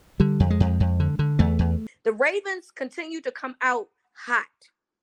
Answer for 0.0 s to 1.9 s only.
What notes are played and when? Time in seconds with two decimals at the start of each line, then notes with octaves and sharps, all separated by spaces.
0.20 D3 G3
0.40 F2
0.50 G#3
0.60 F2
0.80 F2
1.00 D3
1.19 D3
1.39 E2 A3
1.59 E2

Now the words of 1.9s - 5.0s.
The Ravens continue to come out hot